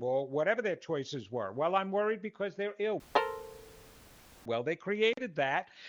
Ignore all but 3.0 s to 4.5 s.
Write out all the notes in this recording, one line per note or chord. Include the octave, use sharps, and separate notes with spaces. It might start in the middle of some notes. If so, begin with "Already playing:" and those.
A4 A#4 C5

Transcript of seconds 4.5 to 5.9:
Well, they created that.